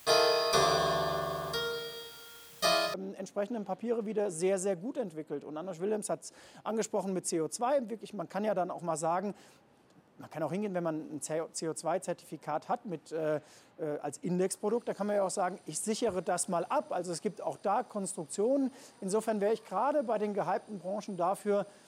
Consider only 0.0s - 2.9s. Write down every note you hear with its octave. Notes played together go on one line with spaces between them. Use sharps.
D#3 E4 F4 G#4 A4
A1 D2 G2 D4 C5 D6
A#4
E4 F4 G#4 D5 D#5